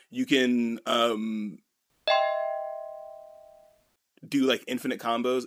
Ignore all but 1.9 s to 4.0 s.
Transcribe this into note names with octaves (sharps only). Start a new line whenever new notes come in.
D#5 E5 G5 C6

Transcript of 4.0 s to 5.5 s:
do like infinite combos.